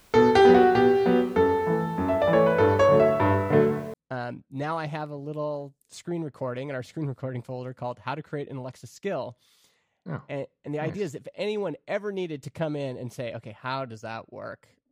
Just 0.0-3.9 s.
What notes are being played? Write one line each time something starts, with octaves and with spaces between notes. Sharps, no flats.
B2 A4
G4
F#3 B3
F#4
B2 G4
F#3 B3
F#2 A4
E3 A3
F#2
E5
D5
E3
A3 C#5
B4
G2 A4
C#5
D3 F#3 A3
E5
G2
D3 F#3 A3